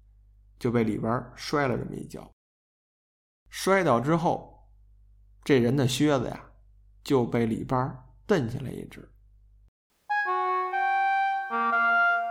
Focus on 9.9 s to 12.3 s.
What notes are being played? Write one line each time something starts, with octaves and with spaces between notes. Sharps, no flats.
G#5
F#4
G5
A#3
F5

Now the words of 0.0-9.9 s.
就被里边摔了这么一跤。摔倒之后，这人的靴子呀，就被里边蹬起来一只。